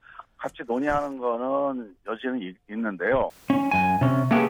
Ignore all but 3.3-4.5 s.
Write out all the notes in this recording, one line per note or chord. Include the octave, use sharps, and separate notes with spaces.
C#4
F#2 G#5
C3 C#4
A3 A#3 C#4 G4 G#4 B4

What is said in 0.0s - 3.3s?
같이 논의하는 거는 여지는 이- 있는데요.